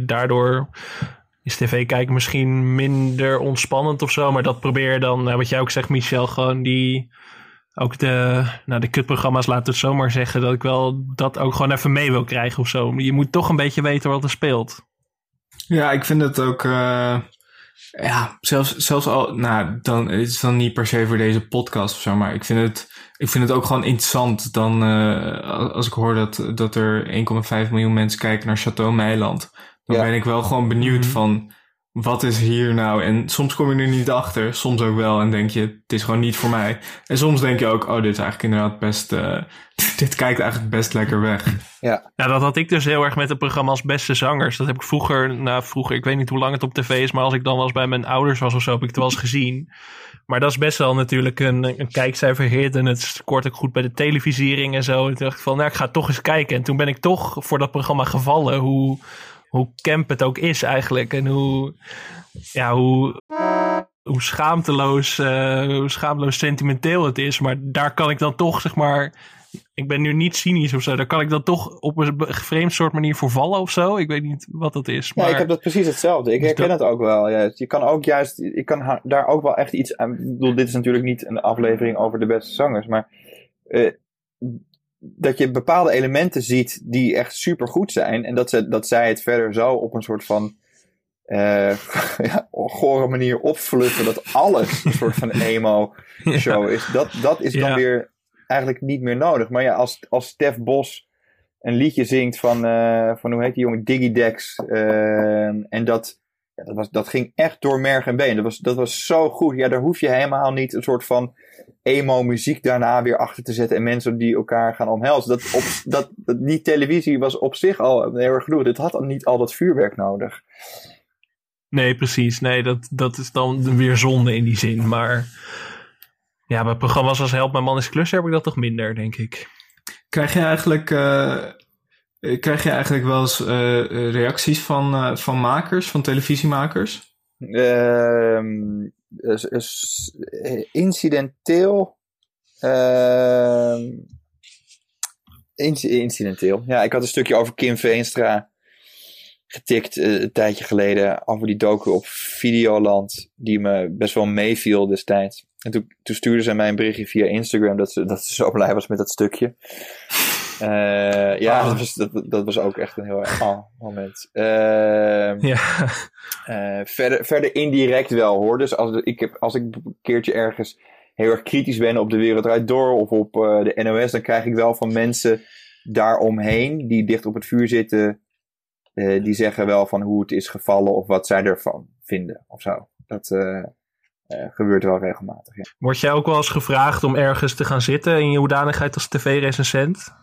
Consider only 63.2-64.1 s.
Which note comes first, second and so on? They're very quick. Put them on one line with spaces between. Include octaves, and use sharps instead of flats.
D#4 E4 F#3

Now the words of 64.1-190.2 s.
hoe schaamteloos, eh, hoe schaamteloos sentimenteel het is. Maar daar kan ik dan toch, zeg maar, ik ben nu niet cynisch of zo. Daar kan ik dan toch op een vreemd soort manier voor vallen of zo. Ik weet niet wat dat is. Maar Ja, ik heb dat precies hetzelfde. Ik Dus herken het ook wel. Ja. Je kan ook juist, ik kan daar ook wel echt iets aan. Ik bedoel, dit is natuurlijk niet een aflevering over de beste zangers, maar eh, dat je bepaalde elementen ziet die echt super goed zijn en dat, ze, dat zij het verder zo op een soort van uh, ja, gore manier opfluffen dat alles een soort van emo-show is. Dat, dat is dan weer eigenlijk niet meer nodig. Maar ja, als, als Stef Bos een liedje zingt van, uh, van hoe heet die jongen, Diggy Dex. Uh, en dat, ja, dat, was, dat ging echt door merg en been. Dat was, dat was zo goed. Ja, daar hoef je helemaal niet een soort van emo-muziek daarna weer achter te zetten. En mensen die elkaar gaan omhelzen. Dat, op, dat, dat, die televisie was op zich al heel erg genoeg. Het had niet al dat vuurwerk nodig. Nee, precies. Nee, dat, dat is dan weer zonde in die zin. Maar ja, bij programma's als Help Mijn Man is Klus heb ik dat toch minder, denk ik. Krijg je eigenlijk, uh, krijg je eigenlijk wel eens uh, reacties van, uh, van makers, van televisiemakers? Ehm, incidenteel. Ehm, incidenteel. Ja, ik had een stukje over Kim Veenstra getikt uh, een tijdje geleden over die docu op Videoland, die me best wel meeviel destijds. En toen, toen stuurde ze mij een berichtje via Instagram dat ze, dat ze zo blij was met dat stukje. Uh, ja, oh. dat, was, dat, dat, was ook echt een heel erg oh, moment. Uh, ja. Uh, verder, verder indirect wel hoor. Dus als, ik heb, als ik een keertje ergens heel erg kritisch ben op de wereld door of op de NOS, dan krijg ik wel van mensen daaromheen die dicht op het vuur zitten die zeggen wel van hoe het is gevallen of wat zij ervan vinden of zo. Dat uh, uh, gebeurt wel regelmatig. Ja. Word jij ook wel eens gevraagd om ergens te gaan zitten in je hoedanigheid als tv-recensent?